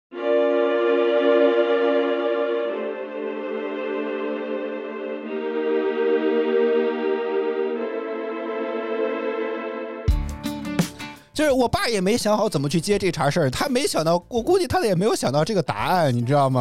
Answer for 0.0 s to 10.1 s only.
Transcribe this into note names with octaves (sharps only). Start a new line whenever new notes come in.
C#4 F4 A#4 D5
A3 D4 G4 C5
A#3 D#4 G4 A#4
A#3 C#4 E4 A4 C5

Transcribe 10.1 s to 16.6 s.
就是我爸也没想好怎么去接这茬事儿，他没想到，我估计他也没有想到这个答案，你知道吗？